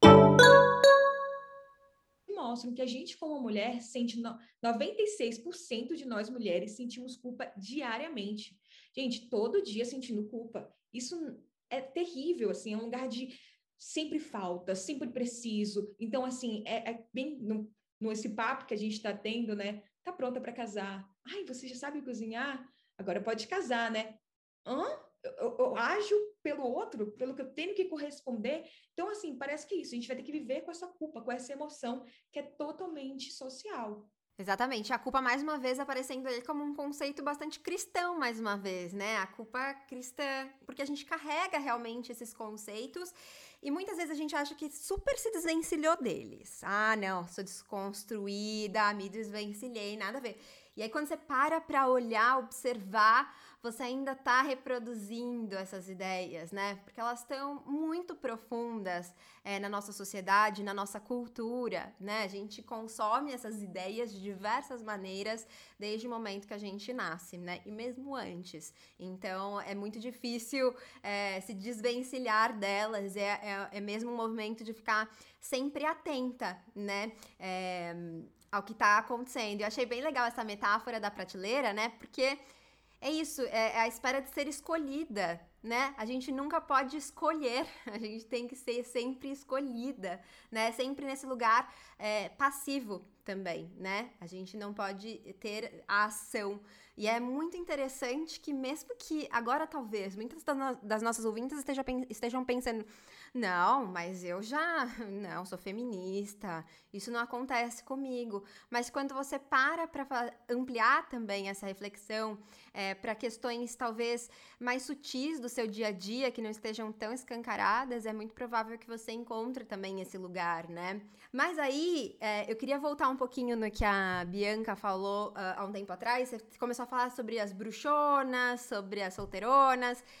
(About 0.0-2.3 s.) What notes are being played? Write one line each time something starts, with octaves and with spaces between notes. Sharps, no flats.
G2 D3 G3 C#4 E4 A4
B4
C#5
C#5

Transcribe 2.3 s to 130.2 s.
mostram que a gente, como mulher, sente no... 96% de nós mulheres sentimos culpa diariamente. Gente, todo dia sentindo culpa. Isso é terrível, assim, é um lugar de sempre falta, sempre preciso. Então, assim, é, é bem no, no esse papo que a gente está tendo, né? Tá pronta para casar. Ai, você já sabe cozinhar? Agora pode casar, né? Hã? eu, eu, ajo pelo outro, pelo que eu tenho que corresponder. Então, assim, parece que é isso. A gente vai ter que viver com essa culpa, com essa emoção que é totalmente social. Exatamente. A culpa, mais uma vez, aparecendo aí como um conceito bastante cristão, mais uma vez, né? A culpa cristã, porque a gente carrega realmente esses conceitos e muitas vezes a gente acha que super se desvencilhou deles. Ah, não, sou desconstruída, me desvencilhei, nada a ver. E aí, quando você para para olhar, observar, você ainda está reproduzindo essas ideias, né? Porque elas estão muito profundas é, na nossa sociedade, na nossa cultura, né? A gente consome essas ideias de diversas maneiras desde o momento que a gente nasce, né? E mesmo antes. Então, é muito difícil é, se desvencilhar delas. É, é, é, mesmo um movimento de ficar sempre atenta, né? É, ao que está acontecendo. Eu achei bem legal essa metáfora da prateleira, né? Porque é isso, é, é a espera de ser escolhida, né? A gente nunca pode escolher, a gente tem que ser sempre escolhida, né? Sempre nesse lugar é, passivo também, né? A gente não pode ter a ação. E é muito interessante que, mesmo que agora talvez muitas das nossas ouvintes estejam, pensando, não, mas eu já não sou feminista, isso não acontece comigo. Mas quando você para para ampliar também essa reflexão é, para questões talvez mais sutis do seu dia a dia, que não estejam tão escancaradas, é muito provável que você encontre também esse lugar, né? Mas aí é, eu queria voltar um pouquinho no que a Bianca falou uh, há um tempo atrás. Você começou a falar sobre as bruxonas, sobre as solteironas,